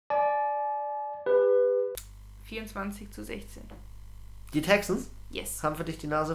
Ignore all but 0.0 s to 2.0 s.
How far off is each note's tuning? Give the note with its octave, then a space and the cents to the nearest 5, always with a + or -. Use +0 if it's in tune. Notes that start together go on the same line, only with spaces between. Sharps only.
D5 +0 G#5 +45
G4 +35 B4 +10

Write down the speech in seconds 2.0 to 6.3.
24 zu 16. Die Texans Yes. haben für dich die Nase